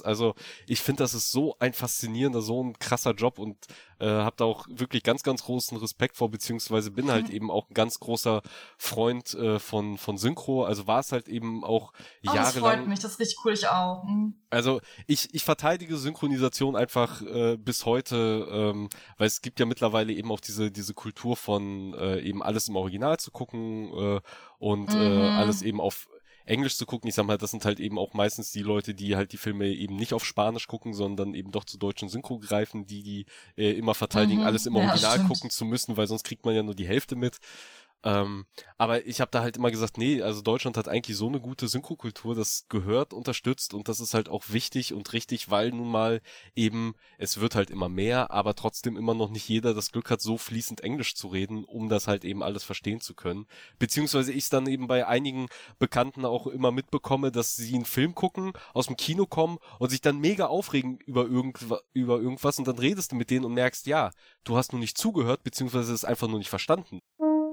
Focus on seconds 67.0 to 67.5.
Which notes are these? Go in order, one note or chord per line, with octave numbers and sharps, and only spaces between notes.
D#4